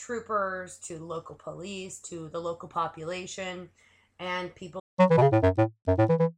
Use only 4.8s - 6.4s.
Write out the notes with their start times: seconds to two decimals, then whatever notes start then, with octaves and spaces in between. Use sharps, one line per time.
4.99 F#3
5.11 E3
5.18 B2
5.22 C#3
5.32 A2
5.43 F#2
5.58 A2
5.87 F#2
5.98 A2
6.09 E3
6.20 E3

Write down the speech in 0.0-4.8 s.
troopers to local police to the local population and people